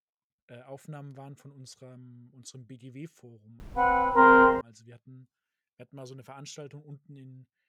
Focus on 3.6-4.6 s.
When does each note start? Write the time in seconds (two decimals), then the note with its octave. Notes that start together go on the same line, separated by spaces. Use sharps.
3.76 C4 B4 F#5
4.16 F3 G#3 C4 A#4 C6